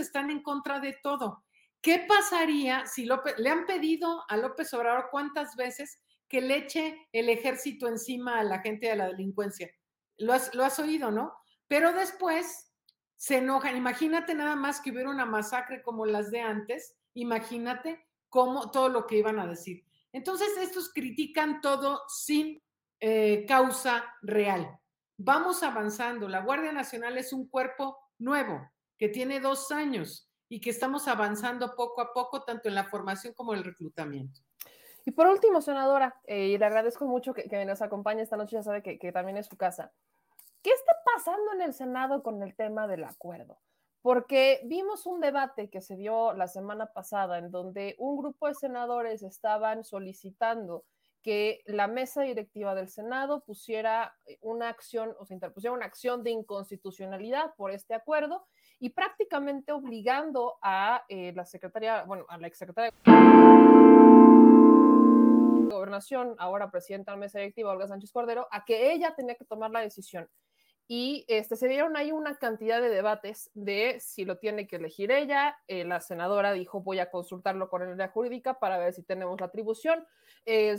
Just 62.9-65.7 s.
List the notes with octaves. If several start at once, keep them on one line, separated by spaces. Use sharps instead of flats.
A#3 C4 D4 E4 F4 A4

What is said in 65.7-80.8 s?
de Gobernación, ahora presidenta de la mesa directiva, Olga Sánchez Cordero, a que ella tenía que tomar la decisión y este, se dieron ahí una cantidad de debates de si lo tiene que elegir ella. Eh, la senadora dijo voy a consultarlo con área jurídica para ver si tenemos la atribución. el